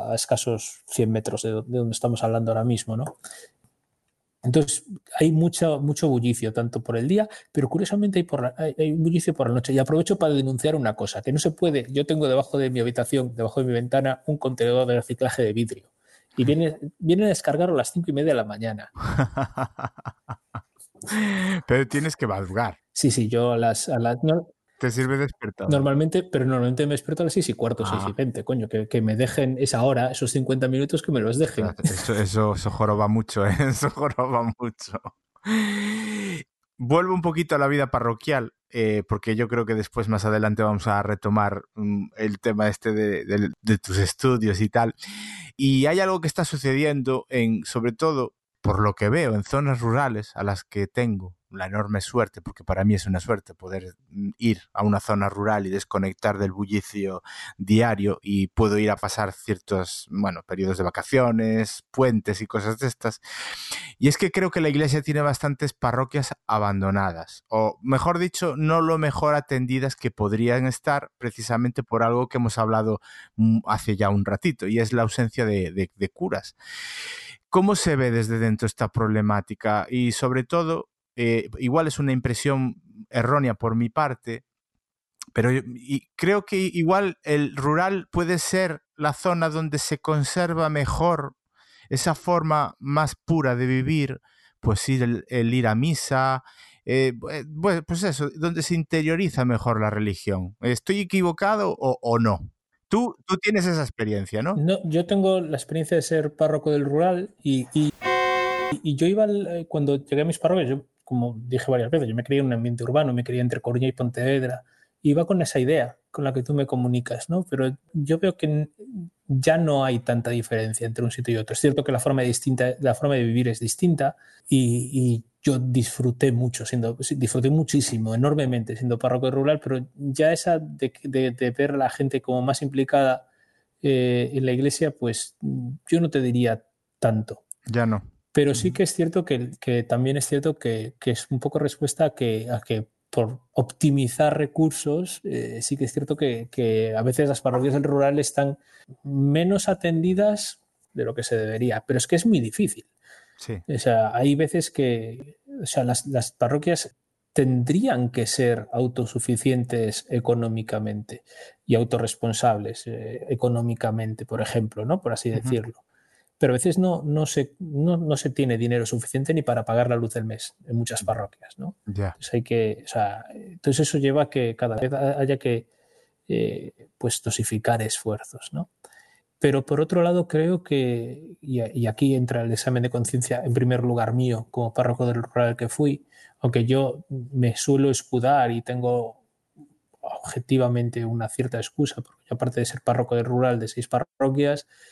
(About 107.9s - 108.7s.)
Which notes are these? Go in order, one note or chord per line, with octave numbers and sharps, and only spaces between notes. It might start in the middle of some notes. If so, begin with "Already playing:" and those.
F#4 C5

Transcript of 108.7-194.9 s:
yo iba, eh, cuando llegué a mis parroquias, yo como dije varias veces, yo me creía en un ambiente urbano, me creía entre Coruña y Pontevedra, iba con esa idea con la que tú me comunicas, ¿no? Pero yo veo que ya no hay tanta diferencia entre un sitio y otro. Es cierto que la forma de, distinta, la forma de vivir es distinta y, yo disfruté mucho, siendo, disfruté muchísimo, enormemente siendo párroco rural, pero ya esa de, ver a la gente como más implicada eh, en la iglesia, pues yo no te diría tanto. Ya no. Pero sí que es cierto que, también es cierto que, es un poco respuesta a que, a que por optimizar recursos, eh, sí que es cierto que, a veces las parroquias del rural están menos atendidas de lo que se debería, pero es que es muy difícil. Sí. O sea, hay veces que o sea, las, parroquias tendrían que ser autosuficientes económicamente y autorresponsables eh, económicamente, por ejemplo, ¿no? Por así decirlo pero a veces no, no, se, no, se tiene dinero suficiente ni para pagar la luz del mes en muchas parroquias. ¿no? Entonces, hay que, entonces eso lleva a que cada vez haya que eh, pues dosificar esfuerzos. ¿no? Pero por otro lado, creo que, y, aquí entra el examen de conciencia en primer lugar mío, como párroco del rural que fui, aunque yo me suelo escudar y tengo objetivamente una cierta excusa, porque yo aparte de ser párroco del rural de seis parroquias,